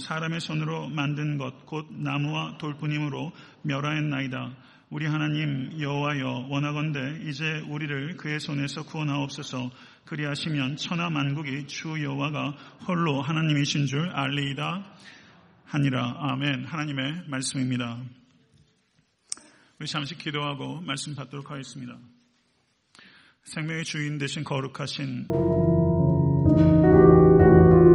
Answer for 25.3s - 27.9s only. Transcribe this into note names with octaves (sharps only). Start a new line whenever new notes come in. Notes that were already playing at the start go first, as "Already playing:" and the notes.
Already playing: F#1 F3 E4 A#4
E2 E4
C#3
A1 D#4
F#4
A1 G4
A1 F#4
F4